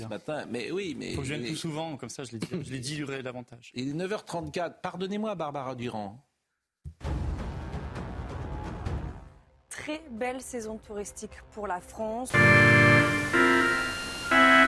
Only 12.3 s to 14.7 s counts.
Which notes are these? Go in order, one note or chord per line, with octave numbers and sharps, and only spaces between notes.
G2 A#2 D3 D5 C6
C4 E4 F4 A#4
F6
C4 E4 E5 F#5 G#5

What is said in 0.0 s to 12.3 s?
Ce matin. Mais oui, mais. Faut que je vienne plus souvent, comme ça je l'ai dit- je l'ai dilué davantage. Il est 9h34. Pardonnez-moi, Barbara Durand. Belle saison touristique pour la France.